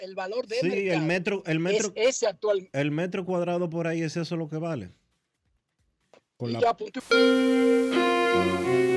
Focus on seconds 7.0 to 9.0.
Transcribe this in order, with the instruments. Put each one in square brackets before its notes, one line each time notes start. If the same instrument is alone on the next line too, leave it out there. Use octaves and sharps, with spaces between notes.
[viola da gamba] C4 [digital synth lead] A#4
[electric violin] F4
[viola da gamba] F#2
C3 F#4